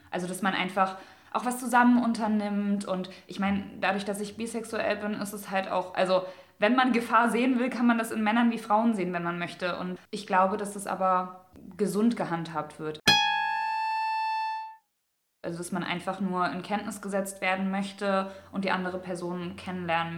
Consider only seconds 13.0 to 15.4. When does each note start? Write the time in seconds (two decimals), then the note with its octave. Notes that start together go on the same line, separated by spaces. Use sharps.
13.08 G#5 A5